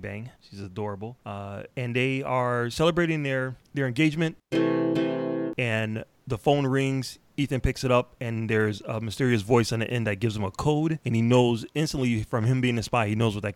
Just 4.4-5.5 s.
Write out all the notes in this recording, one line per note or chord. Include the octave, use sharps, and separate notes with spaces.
C3 E3 A3
C3 E3 A3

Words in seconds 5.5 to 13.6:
And the phone rings. Ethan picks it up, and there's a mysterious voice on the end that gives him a code, and he knows instantly from him being a spy, he knows what that